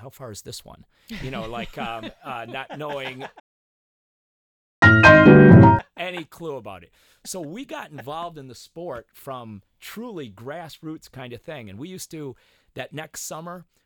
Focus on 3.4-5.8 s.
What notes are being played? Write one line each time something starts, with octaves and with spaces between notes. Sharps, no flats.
A2 F6 A#6
G#1 D#5 C6 G6 D#7
D3 G3 A3 F#4 G4 B4
F#2 A2 C3
A#5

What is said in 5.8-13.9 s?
any clue about it. So we got involved in the sport from truly grassroots kind of thing. And we used to that next summer